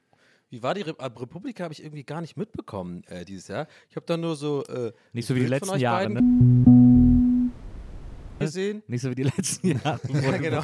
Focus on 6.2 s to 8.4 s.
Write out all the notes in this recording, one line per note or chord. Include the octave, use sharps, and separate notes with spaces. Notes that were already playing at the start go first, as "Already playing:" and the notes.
Already playing: B3
B2
B2 B3
E1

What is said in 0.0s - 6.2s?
Wie war die Re äh, Republika? Habe ich irgendwie gar nicht mitbekommen äh, dieses Jahr. Ich habe da nur so äh, Nicht so wie die letzten euch Jahre, beiden ne?